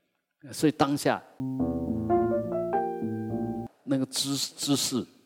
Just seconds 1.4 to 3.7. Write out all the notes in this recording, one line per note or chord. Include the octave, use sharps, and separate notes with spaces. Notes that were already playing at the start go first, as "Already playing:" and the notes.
Already playing: C3
E2
A2
F4 F5
A#1
D5
F3
E5
A#3 G4 G5
A2
A#1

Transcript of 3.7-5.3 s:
那个姿姿势